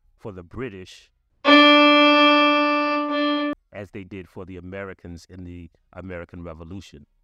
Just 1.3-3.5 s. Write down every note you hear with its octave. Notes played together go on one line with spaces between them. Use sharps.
D4
D4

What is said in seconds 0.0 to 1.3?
for the British